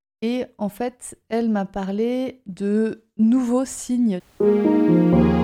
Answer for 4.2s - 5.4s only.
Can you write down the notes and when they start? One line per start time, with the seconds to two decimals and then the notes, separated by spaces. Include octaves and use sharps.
4.40 G#3 A#3
4.65 D#4
4.88 F3
5.12 D#2 G#4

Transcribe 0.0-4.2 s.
Et en fait, elle m'a parlé de nouveaux signes